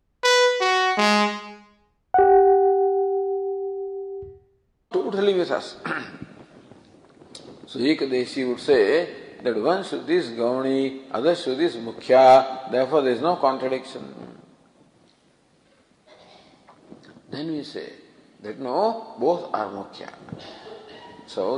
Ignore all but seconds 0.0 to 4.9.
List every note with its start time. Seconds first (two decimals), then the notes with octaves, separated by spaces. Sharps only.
0.23 B4
0.61 F#4
0.98 G#3
2.14 G4 F#5